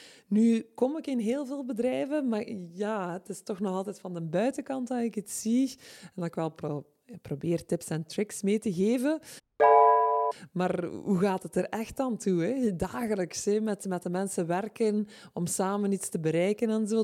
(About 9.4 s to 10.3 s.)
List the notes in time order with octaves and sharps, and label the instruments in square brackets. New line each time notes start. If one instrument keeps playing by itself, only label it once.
[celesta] A4 D5 F5 G#5 B5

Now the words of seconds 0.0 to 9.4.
nu kom ik in heel veel bedrijven, maar ja, het is toch nog altijd van de buitenkant dat ik het zie. En dat ik wel probeer tips en tricks mee te geven.